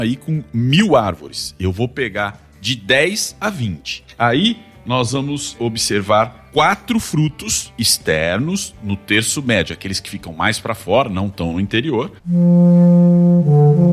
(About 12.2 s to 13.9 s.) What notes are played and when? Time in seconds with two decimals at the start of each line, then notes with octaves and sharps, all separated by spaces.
12.25 F3
13.44 D3
13.74 F3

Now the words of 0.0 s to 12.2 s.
aí com mil árvores, eu vou pegar de 10 a 20. Aí nós vamos observar quatro frutos externos no terço médio, aqueles que ficam mais para fora, não estão no interior.